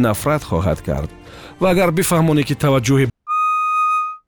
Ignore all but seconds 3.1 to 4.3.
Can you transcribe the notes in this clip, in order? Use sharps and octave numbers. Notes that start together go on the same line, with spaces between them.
D#6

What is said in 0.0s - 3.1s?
нафрат хоҳад кард ва агар бифаҳмонӣ ки таваҷҷӯҳи